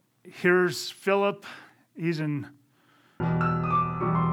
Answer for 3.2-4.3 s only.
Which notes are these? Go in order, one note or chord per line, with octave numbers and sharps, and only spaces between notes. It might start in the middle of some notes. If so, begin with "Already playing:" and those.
Already playing: E2 B2 G3 F6
E6
D#6
D6
E2 B2 G3 C#6
C6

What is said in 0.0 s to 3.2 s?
here's Philip. He's in